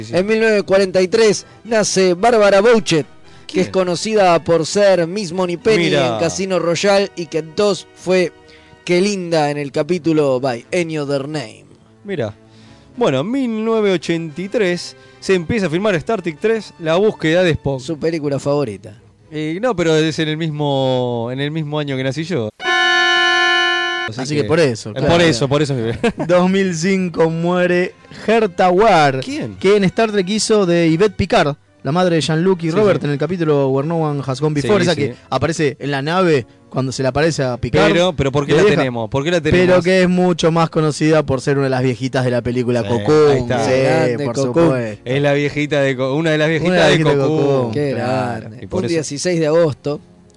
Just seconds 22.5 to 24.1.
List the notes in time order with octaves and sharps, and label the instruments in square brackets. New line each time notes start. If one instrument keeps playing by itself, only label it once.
[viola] F4 F#5